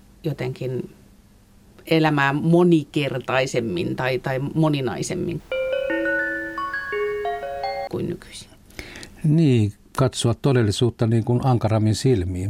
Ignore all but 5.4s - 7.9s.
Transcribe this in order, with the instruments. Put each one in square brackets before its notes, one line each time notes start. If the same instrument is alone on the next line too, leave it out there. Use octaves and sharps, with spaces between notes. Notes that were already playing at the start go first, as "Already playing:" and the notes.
[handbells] C5
C#5
E4
F#6
A6
C#6
G#6
G#4
F5
C#5
G5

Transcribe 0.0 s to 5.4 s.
jotenkin elämää monikertaisemmin tai, tai moninaisemmin